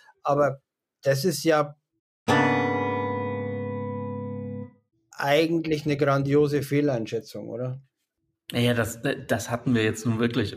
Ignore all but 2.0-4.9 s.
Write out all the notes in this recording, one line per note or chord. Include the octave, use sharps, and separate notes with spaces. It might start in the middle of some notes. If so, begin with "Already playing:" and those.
G#2 C#3 A#3 B3 D4